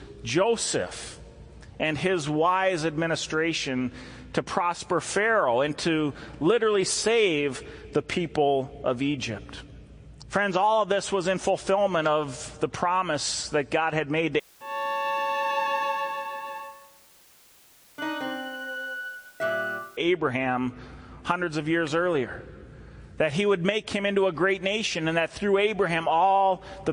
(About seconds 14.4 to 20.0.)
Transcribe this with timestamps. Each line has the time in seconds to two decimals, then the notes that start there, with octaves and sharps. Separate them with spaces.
14.65 C#5 A5
17.98 D4 D#4 F#6
18.21 C4
19.40 A#2 G3 E5 F#6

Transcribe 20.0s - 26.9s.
Abraham hundreds of years earlier. That he would make him into a great nation and that through Abraham all the